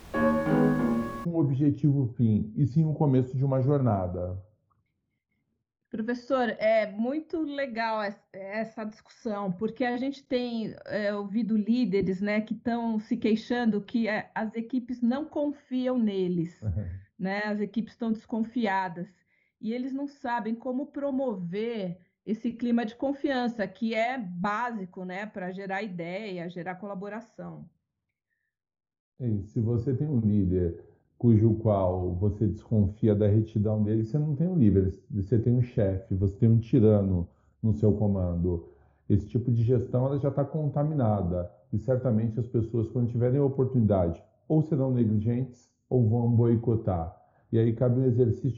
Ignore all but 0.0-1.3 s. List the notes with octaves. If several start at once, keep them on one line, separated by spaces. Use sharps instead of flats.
D#2 C#5
D#3 G#3 B3
A#2